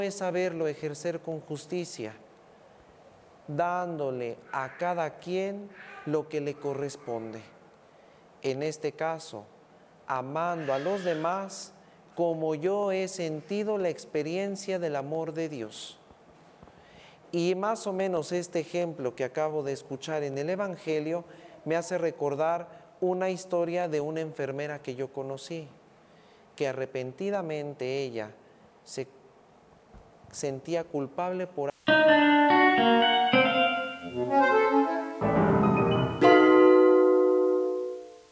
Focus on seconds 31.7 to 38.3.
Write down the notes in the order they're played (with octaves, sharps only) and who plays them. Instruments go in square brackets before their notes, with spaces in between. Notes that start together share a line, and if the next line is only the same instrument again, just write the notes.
[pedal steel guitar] D#4
D4
F#4
A#3
F#5
C4
F5
[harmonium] F2
B2
C#4
C5
A4
C#4
E4
[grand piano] A1 A3 B3 D5 E5 G5
E2 G2 F3 G3 G#3
G2 C3 G#3 A3
G2 C3 E3 F#4 A5 D#6
E1 F2 A#2 G4 D#5 D#7
C2 F#7
[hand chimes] D#4 F#4 A4 B4 F5 C6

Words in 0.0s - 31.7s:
es saberlo ejercer con justicia? Dándole a cada quien lo que le corresponde. En este caso, amando a los demás como yo he sentido la experiencia del amor de Dios. Y más o menos este ejemplo que acabo de escuchar en el Evangelio me hace recordar una historia de una enfermera que yo conocí, que arrepentidamente ella se sentía culpable por